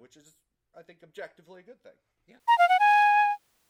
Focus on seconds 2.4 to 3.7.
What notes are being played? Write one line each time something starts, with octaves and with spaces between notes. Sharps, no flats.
A#5
F5
F#5
G#5